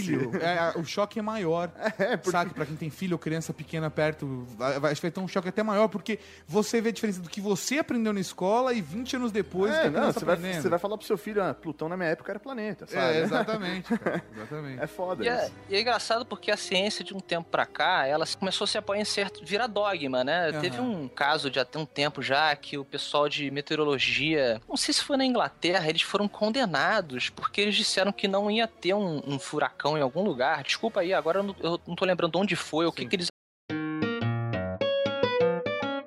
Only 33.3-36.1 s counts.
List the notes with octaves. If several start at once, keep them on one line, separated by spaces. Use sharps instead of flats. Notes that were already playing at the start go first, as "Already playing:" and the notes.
D#3
A#3
A#2
F#2
C#5
C#4
B4
F3
D5
C#4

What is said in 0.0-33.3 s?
filho, é, o choque é maior. É, porque- Sabe, pra quem tem filho ou criança pequena perto, vai, vai, acho que vai ter um choque até maior, porque você vê a diferença do que você aprendeu na escola e 20 anos depois É, a não, você vai, você vai falar pro seu filho, ah, Plutão na minha época era planeta, sabe? É, exatamente, cara, exatamente. É foda E é, isso. e é engraçado porque a ciência de um tempo pra cá, ela começou a se apoiar em certo, vira dogma, né? Aham. Teve um caso de até um tempo já que o pessoal de meteorologia, não sei se foi na Inglaterra, eles foram condenados porque eles disseram que não ia ter um, um furacão em algum lugar. Desculpa aí, agora eu não, eu não tô lembrando onde foi, o que, que eles